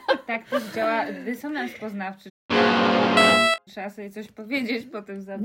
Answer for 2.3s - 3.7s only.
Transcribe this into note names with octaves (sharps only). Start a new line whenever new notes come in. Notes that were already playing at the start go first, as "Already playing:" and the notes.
G2 A#2 F#3 G#4 C5 F5
E5